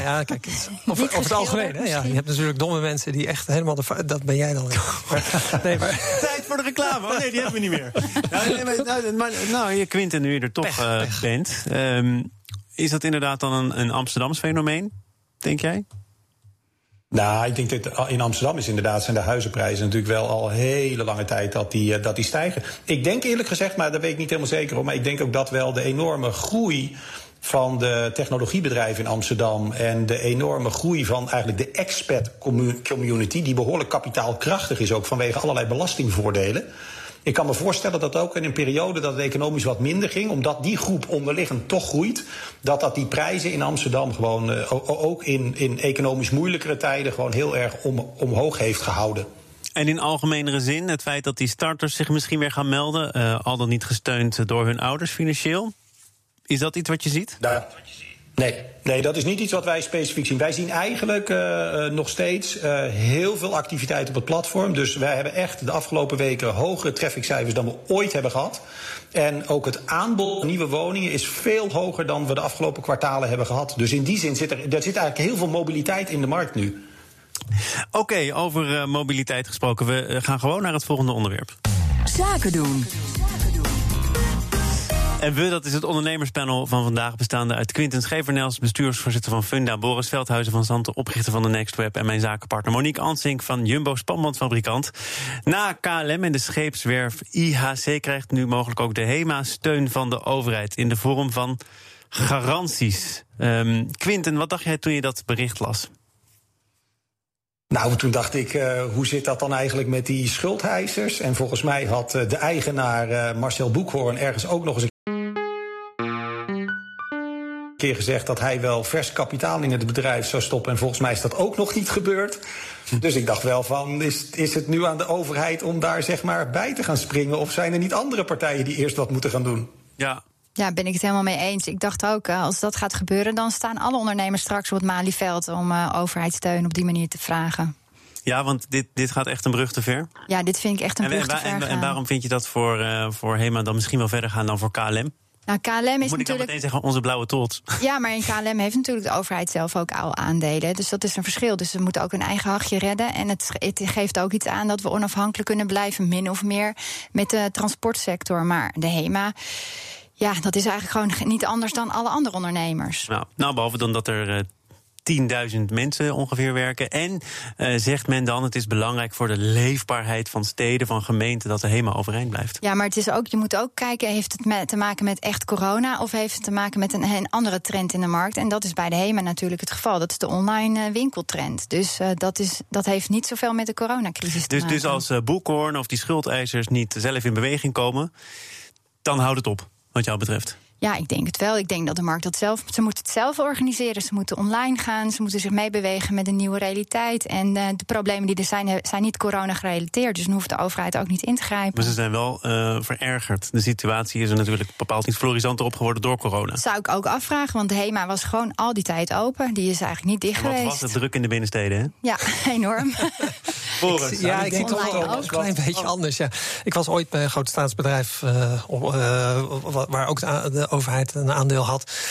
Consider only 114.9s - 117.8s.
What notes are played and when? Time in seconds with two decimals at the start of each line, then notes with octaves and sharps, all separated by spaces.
115.07 G#3
115.36 G#4
115.99 A#2
116.48 G3
116.68 F#6
116.99 D6
117.12 D4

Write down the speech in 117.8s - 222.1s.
keer gezegd dat hij wel vers kapitaal in het bedrijf zou stoppen. En volgens mij is dat ook nog niet gebeurd. Dus ik dacht wel van, is, is het nu aan de overheid om daar zeg maar bij te gaan springen? Of zijn er niet andere partijen die eerst wat moeten gaan doen? Ja, Ja, ben ik het helemaal mee eens. Ik dacht ook, als dat gaat gebeuren, dan staan alle ondernemers straks op het Malieveld om eh overheidssteun op die manier te vragen. Ja want dit, dit gaat echt een brug te ver. Ja, dit vind ik echt een En, brug en, te ver en, waarom vind je dat voor, eh, voor HEMA dan misschien wel verder gaan dan voor KLM? Nou, KLM is Moet ik dan natuurlijk. meteen zeggen, onze blauwe trots? Ja, maar in KLM heeft natuurlijk de overheid zelf ook al aandelen. Dus dat is een verschil. Dus ze moeten ook hun eigen hachje redden. En het, het geeft ook iets aan dat we onafhankelijk kunnen blijven, min of meer, met de transportsector. Maar de HEMA. Ja, dat is eigenlijk gewoon niet anders dan alle andere ondernemers. Nou, nou behalve dan dat er eh, 10.000 mensen ongeveer werken. En eh, zegt men dan, het is belangrijk voor de leefbaarheid van steden, van gemeenten, dat de HEMA overeind blijft. Ja, maar het is ook, je moet ook kijken, heeft het te maken met echt corona of heeft het te maken met een, een andere trend in de markt? En dat is bij de HEMA natuurlijk het geval. Dat is de online eh, winkeltrend. Dus eh, dat, is, dat heeft niet zoveel met de coronacrisis te Dus, maken. dus als uh, Boekhoorn of die schuldeisers niet zelf in beweging komen, dan houdt het op, wat jou betreft. Ja, ik denk het wel. Ik denk dat de markt dat zelf. Ze moeten het zelf organiseren. Ze moeten online gaan. Ze moeten zich meebewegen met een nieuwe realiteit. En uh, de problemen die er zijn, zijn niet corona gerelateerd. Dus dan hoeft de overheid ook niet in te grijpen. Maar ze zijn wel uh, verergerd. De situatie is er natuurlijk bepaald niet florissanter op geworden door corona. Dat zou ik ook afvragen, want de HEMA was gewoon al die tijd open. Die is eigenlijk niet dicht en wat geweest. was het druk in de binnensteden, hè? Ja, enorm. Boris, ik, ja, ik zie toch wel een klein beetje anders. Ja. Ik was ooit bij een groot staatsbedrijf uh, uh, waar ook de, de, overheid een aandeel had.